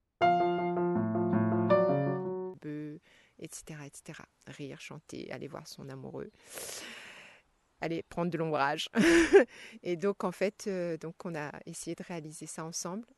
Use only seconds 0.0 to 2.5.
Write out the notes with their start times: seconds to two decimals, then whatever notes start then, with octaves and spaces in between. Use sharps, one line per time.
0.21 F3 F5
0.40 F3
0.58 F3
0.76 F3
0.95 A2
1.15 F3
1.33 A2
1.52 F3
1.69 F#3 D5
1.89 C#3
2.06 F#3
2.25 F#3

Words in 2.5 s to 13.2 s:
bœufs, etc., etc. Rire, chanter, aller voir son amoureux, aller prendre de l'ombrage. et donc en fait, euh, donc on a essayé de réaliser ça ensemble.